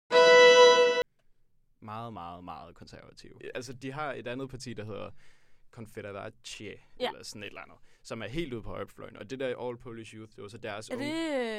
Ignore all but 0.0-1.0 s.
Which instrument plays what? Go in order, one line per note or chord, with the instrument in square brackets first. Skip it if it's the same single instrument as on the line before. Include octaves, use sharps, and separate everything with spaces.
[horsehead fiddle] B4 [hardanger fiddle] E5 B5